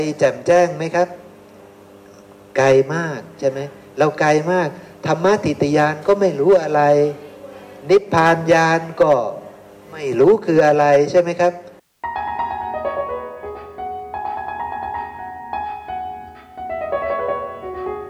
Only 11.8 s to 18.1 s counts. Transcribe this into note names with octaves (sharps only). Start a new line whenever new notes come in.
A#5
G#5
A#5
A#5
G#5
F#5
D#5
C#5
C#5
B4
G#4
G#4
F#5
G#5
G#5
G#5
G#5
A#5
G#5
G#5
A#5
F#5
G#5
F#5
F#5
E5
D#5
C#5
E5
C#5
B4
C#5
F#4
F#4
G#4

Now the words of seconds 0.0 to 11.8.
แจ่มแจ้งไหมครับไกลมากใช่ไหมเราไกลมากธรรมะติตยานก็ไม่รู้อะไรนิพพานญาณก็ไม่รู้คืออะไรใช่ไหมครับ